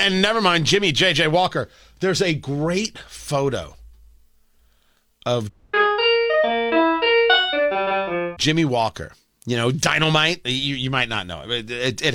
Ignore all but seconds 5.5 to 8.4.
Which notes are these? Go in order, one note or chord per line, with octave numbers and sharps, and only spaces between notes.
G#4
A#4
D#5
A#3
E4
A#4
F#5
D4
G3
G3
F3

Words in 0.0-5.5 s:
and never mind Jimmie J.J. Walker. There's a great photo of